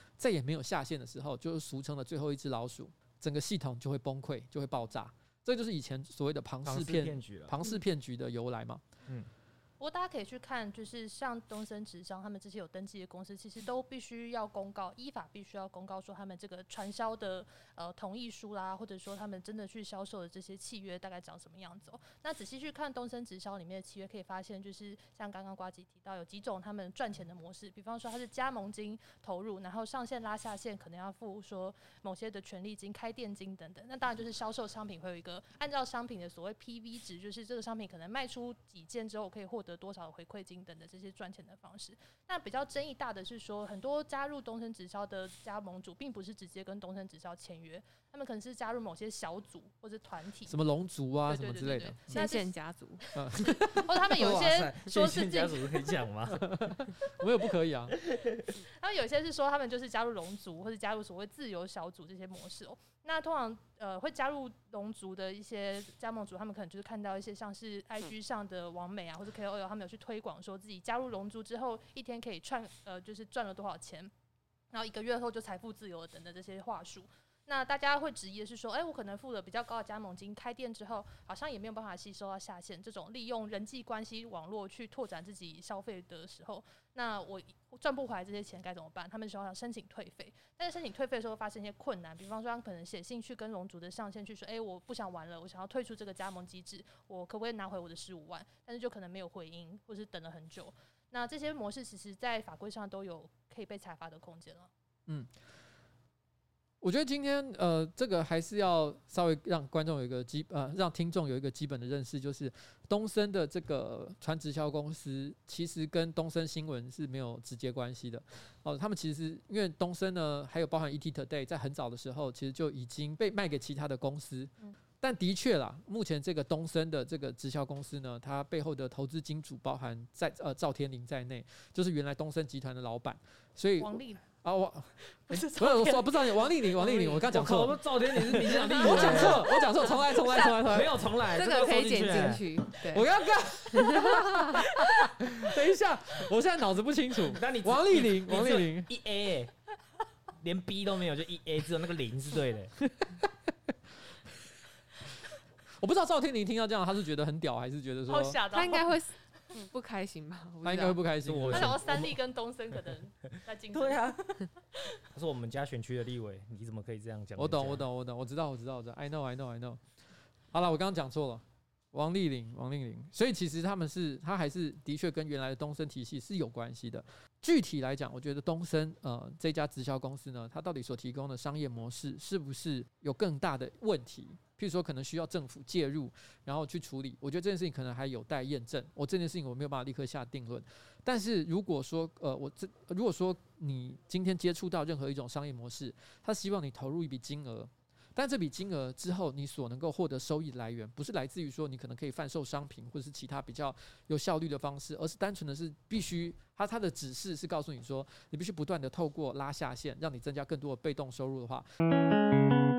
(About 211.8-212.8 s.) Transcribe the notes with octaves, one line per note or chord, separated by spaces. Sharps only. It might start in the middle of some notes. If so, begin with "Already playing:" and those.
Already playing: E3
C#4
G#3
C#3
B3